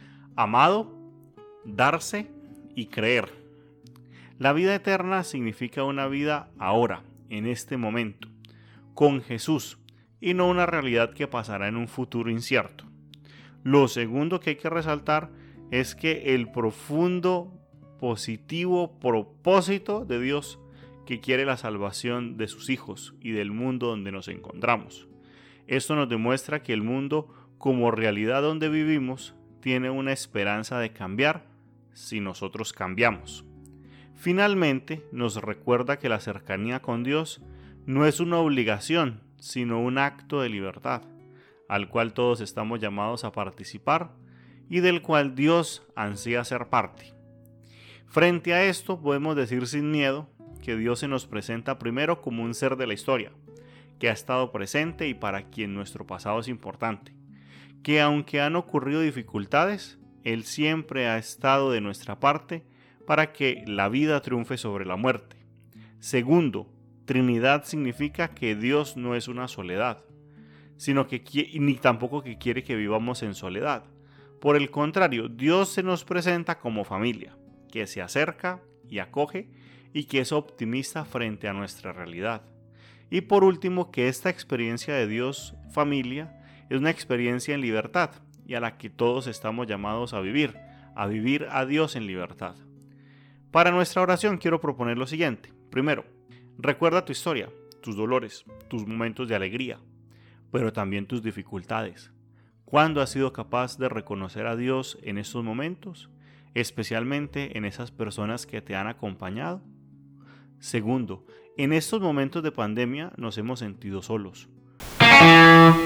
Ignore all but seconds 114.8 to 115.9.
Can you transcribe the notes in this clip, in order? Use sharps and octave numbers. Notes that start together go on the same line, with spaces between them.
A#3
C#4
E3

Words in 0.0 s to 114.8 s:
amado, darse y creer. La vida eterna significa una vida ahora, en este momento, con Jesús, y no una realidad que pasará en un futuro incierto. Lo segundo que hay que resaltar es que el profundo positivo propósito de Dios que quiere la salvación de sus hijos y del mundo donde nos encontramos. Esto nos demuestra que el mundo como realidad donde vivimos tiene una esperanza de cambiar si nosotros cambiamos. Finalmente nos recuerda que la cercanía con Dios no es una obligación, sino un acto de libertad, al cual todos estamos llamados a participar y del cual Dios ansía ser parte. Frente a esto podemos decir sin miedo que Dios se nos presenta primero como un ser de la historia, que ha estado presente y para quien nuestro pasado es importante, que aunque han ocurrido dificultades, Él siempre ha estado de nuestra parte para que la vida triunfe sobre la muerte. Segundo, Trinidad significa que Dios no es una soledad, sino que ni tampoco que quiere que vivamos en soledad. Por el contrario, Dios se nos presenta como familia que se acerca y acoge y que es optimista frente a nuestra realidad. Y por último, que esta experiencia de Dios familia es una experiencia en libertad y a la que todos estamos llamados a vivir, a vivir a Dios en libertad. Para nuestra oración quiero proponer lo siguiente. Primero, recuerda tu historia, tus dolores, tus momentos de alegría, pero también tus dificultades. ¿Cuándo has sido capaz de reconocer a Dios en estos momentos? Especialmente en esas personas que te han acompañado. Segundo, en estos momentos de pandemia nos hemos sentido solos.